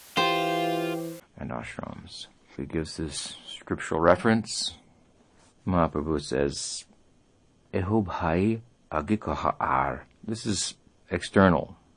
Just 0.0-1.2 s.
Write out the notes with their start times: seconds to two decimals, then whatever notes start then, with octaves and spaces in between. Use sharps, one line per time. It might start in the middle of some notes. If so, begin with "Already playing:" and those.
0.17 E3 F4 G4 C5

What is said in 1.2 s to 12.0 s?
and ashrams. He gives this scriptural reference. Mahaprabhu says, Agikaha ar this is external.